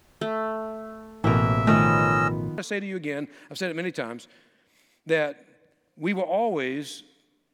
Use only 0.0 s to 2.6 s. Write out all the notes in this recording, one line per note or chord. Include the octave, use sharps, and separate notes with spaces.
A3
A1 B2 E3 A#3 A#4 E5
D#3 F3 A3 B3 C#4 D#5 E6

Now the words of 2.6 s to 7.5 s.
to say to you again, I've said it many times, that we will always,